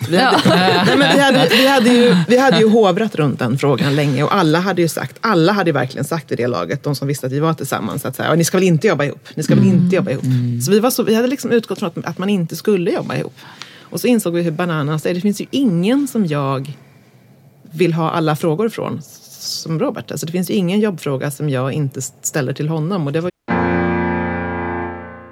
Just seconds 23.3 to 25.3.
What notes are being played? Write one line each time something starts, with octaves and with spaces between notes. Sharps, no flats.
F2 A#2